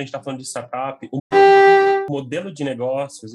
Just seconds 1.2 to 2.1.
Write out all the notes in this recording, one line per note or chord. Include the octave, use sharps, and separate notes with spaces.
G4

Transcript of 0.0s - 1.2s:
a gente está falando de startup, o